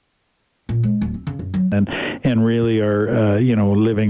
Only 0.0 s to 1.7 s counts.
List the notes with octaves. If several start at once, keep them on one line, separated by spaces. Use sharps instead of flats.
A#2
G#3
D1
C4
C#3
F#2
F#3